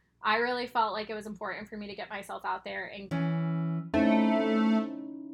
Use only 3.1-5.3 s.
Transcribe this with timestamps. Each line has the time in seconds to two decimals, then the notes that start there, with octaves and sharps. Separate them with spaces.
3.11 E3 C#4
3.94 A3 C4 C#4 D#4 E4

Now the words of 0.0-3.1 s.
I really felt like it was important for me to get myself out there and